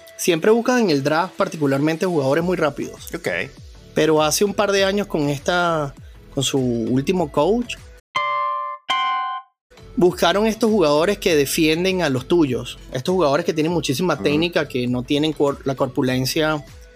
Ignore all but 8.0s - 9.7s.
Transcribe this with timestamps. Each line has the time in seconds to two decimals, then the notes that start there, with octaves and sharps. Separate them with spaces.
8.16 D5 C6
8.90 F#5 G5 C6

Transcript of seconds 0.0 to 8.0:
Siempre buscan en el draft, particularmente jugadores muy rápidos. Ok. Pero hace un par de años con esta. con su último coach.